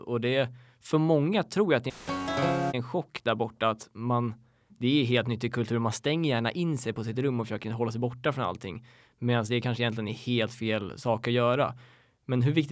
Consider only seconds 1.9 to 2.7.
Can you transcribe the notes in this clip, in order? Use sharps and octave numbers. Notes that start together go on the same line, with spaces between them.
F#2 C#4
E4
C#3
F3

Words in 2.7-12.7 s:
är en chock där borta att man, det är helt nytt i kulturen, man stänger gärna in sig på sitt rum och försöker hålla sig borta från allting. Medan det kanske egentligen är helt fel sak att göra. Men hur viktigt